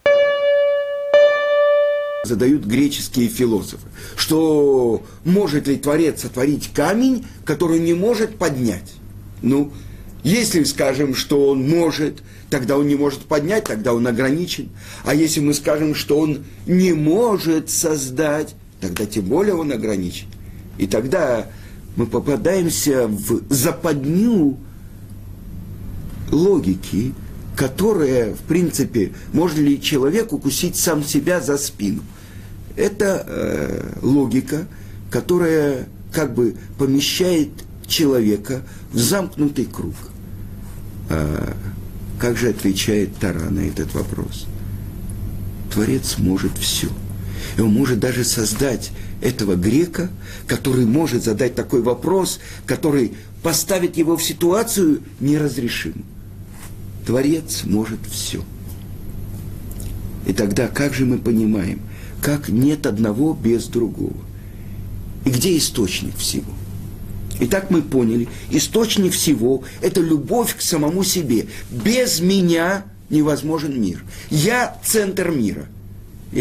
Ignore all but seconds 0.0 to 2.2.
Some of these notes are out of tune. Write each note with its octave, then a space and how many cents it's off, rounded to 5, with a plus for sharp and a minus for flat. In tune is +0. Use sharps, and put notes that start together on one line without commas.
D5 -45
D5 -15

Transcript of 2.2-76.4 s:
задают греческие философы. Что может ли Творец сотворить камень, который не может поднять? Ну, если скажем, что он может, тогда он не может поднять, тогда он ограничен. А если мы скажем, что он не может создать, тогда тем более он ограничен. И тогда мы попадаемся в западню логики, которая, в принципе, может ли человек укусить сам себя за спину. Это э, логика, которая как бы помещает человека в замкнутый круг. А как же отвечает Тара на этот вопрос? Творец может все. И он может даже создать этого грека, который может задать такой вопрос, который поставит его в ситуацию неразрешимую. Творец может все. И тогда как же мы понимаем, как нет одного без другого? И где источник всего? Итак, мы поняли, источник всего– это любовь к самому себе. Без меня невозможен мир. Я– центр мира. И